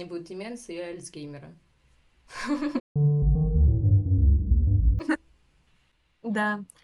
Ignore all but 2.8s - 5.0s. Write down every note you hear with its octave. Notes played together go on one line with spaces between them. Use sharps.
D3
G#1
D#3
D2
A2
G2
F#2
C#2
B1
D#2
G2
A1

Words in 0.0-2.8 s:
будет деменции и альцгеймера.